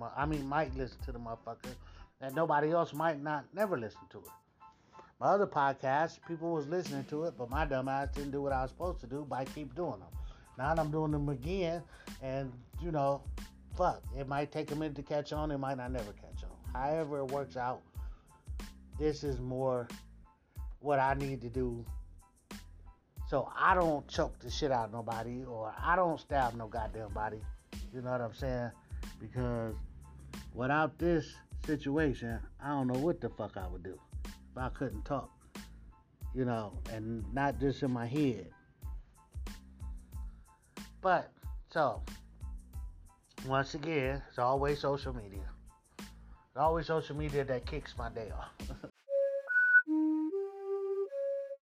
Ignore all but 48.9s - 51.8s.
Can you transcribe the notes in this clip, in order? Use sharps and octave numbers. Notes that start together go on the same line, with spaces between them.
C#5
F#6
D#4
G4
C#5